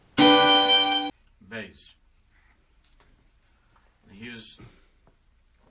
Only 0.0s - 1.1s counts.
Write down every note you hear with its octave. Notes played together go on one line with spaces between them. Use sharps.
D4 B4 G5